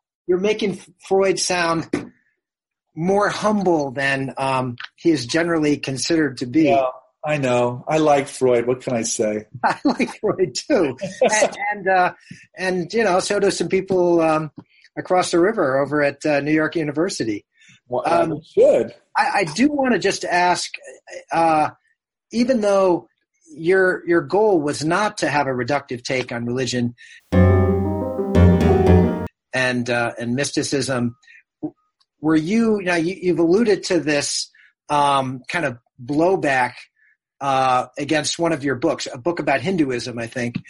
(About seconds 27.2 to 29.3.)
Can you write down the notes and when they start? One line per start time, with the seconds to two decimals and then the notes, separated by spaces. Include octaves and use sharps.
27.32 F#2 C4
27.49 G3
27.67 G3
27.84 D#4
28.01 C4
28.18 G3
28.35 F2 A#3
28.52 G3
28.61 E2
28.69 F#4
28.86 F2 D#4
29.03 A#3